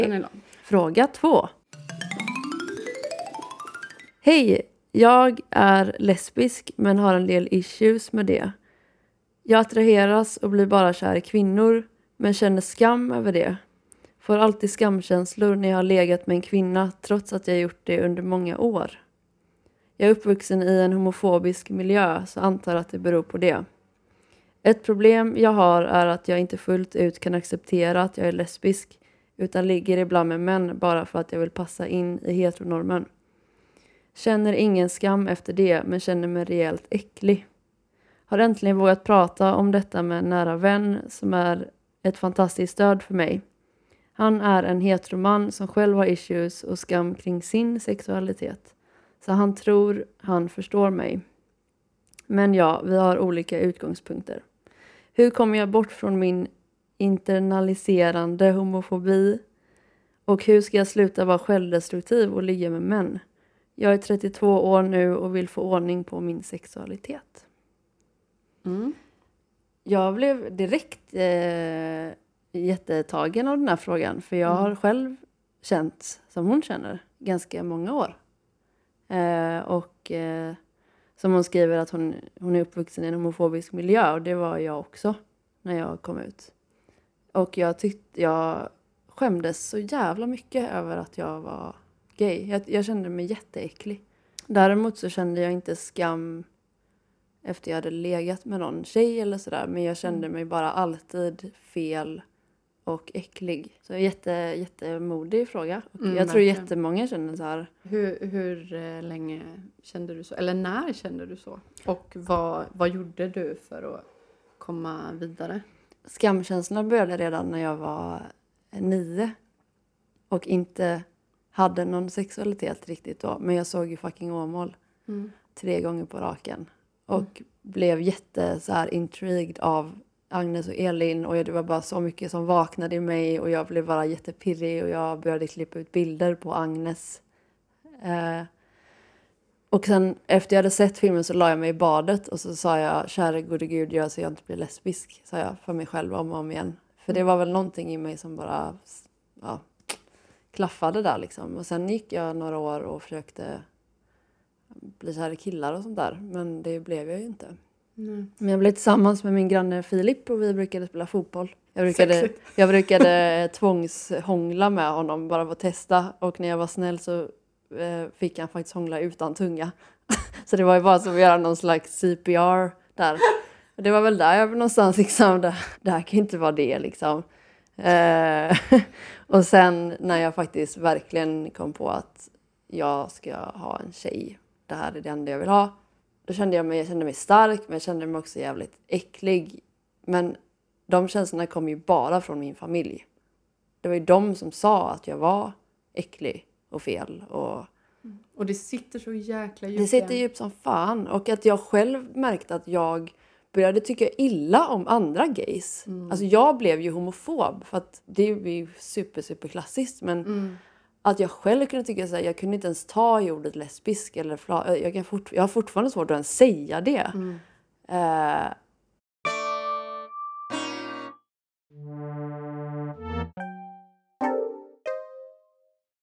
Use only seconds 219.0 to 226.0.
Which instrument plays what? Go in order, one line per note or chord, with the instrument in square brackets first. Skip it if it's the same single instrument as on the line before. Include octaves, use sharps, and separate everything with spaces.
[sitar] A3 D5 [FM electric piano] D6
[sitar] A#2 C#4 D#4
[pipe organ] D3
E2 A#3 A4
[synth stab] F#3 G5
C4 D4 G4 A4 A#4
C5 D#5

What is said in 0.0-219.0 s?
Den är lång. Fråga två. Hej! Jag är lesbisk men har en del issues med det. Jag attraheras och blir bara kär i kvinnor men känner skam över det. Får alltid skamkänslor när jag har legat med en kvinna trots att jag gjort det under många år. Jag är uppvuxen i en homofobisk miljö så antar att det beror på det. Ett problem jag har är att jag inte fullt ut kan acceptera att jag är lesbisk utan ligger ibland med män bara för att jag vill passa in i heteronormen. Känner ingen skam efter det men känner mig rejält äcklig. Har äntligen vågat prata om detta med en nära vän som är ett fantastiskt stöd för mig. Han är en heteroman som själv har issues och skam kring sin sexualitet. Så han tror han förstår mig. Men ja, vi har olika utgångspunkter. Hur kommer jag bort från min internaliserande homofobi? Och hur ska jag sluta vara självdestruktiv och ligga med män? Jag är 32 år nu och vill få ordning på min sexualitet. Mm. Jag blev direkt eh, jättetagen av den här frågan för jag har själv känt som hon känner ganska många år. Eh, och eh, som hon skriver att hon, hon är uppvuxen i en homofobisk miljö och det var jag också när jag kom ut. Och jag tyckte jag skämdes så jävla mycket över att jag var gay. Jag, jag kände mig jätteäcklig. Däremot så kände jag inte skam efter jag hade legat med någon tjej eller sådär. Men jag kände mig bara alltid fel och äcklig. Så jätte, jättemodig fråga. Och Mm, jag tror verkligen. jättemånga känner så här. Hur, hur eh, länge kände du så? Eller när kände du så? Och vad, vad gjorde du för att komma vidare? Skamkänslorna började redan när jag var nio. Och inte hade någon sexualitet riktigt då. Men jag såg ju fucking Åmål tre gånger på raken. Och blev jätte så här intrigued av Agnes och Elin och det var bara så mycket som vaknade i mig och jag blev bara jättepirrig och jag började klippa ut bilder på Agnes. Eh, och sen efter jag hade sett filmen så la jag mig i badet och så sa jag käre gode gud gör så jag inte blir lesbisk. Sa jag för mig själv om och om igen. För det var väl någonting i mig som bara ja, klaffade där liksom. Och sen gick jag några år och försökte bli kär i killar och sånt där. Men det blev jag ju inte. Men jag blev tillsammans med min granne Filip och vi brukade spela fotboll. Jag brukade, Sexigt. jag brukade tvångshångla med honom bara för att testa. Och när jag var snäll så eh, fick han faktiskt hångla utan tunga. så det var ju bara som att göra någon slags CPR där. Och det var väl där jag någonstans liksom, det, det här kan ju inte vara det liksom. Eh, och sen när jag faktiskt verkligen kom på att jag ska ha en tjej, det här är det enda jag vill ha. Då kände jag mig, jag kände mig stark men jag kände mig också jävligt äcklig. Men de känslorna kom ju bara från min familj. Det var ju de som sa att jag var äcklig och fel. Och Och det sitter så jäkla djupt. det sitter djupt som fan. Och att jag själv märkte att jag började tycka illa om andra gays. Alltså jag blev ju homofob för att det är ju super super klassiskt men Mm. Att jag själv kunde tycka så här, jag kunde inte ens ta i ordet lesbisk eller fla, jag, kan fort, jag har fortfarande svårt att ens säga det. Eh,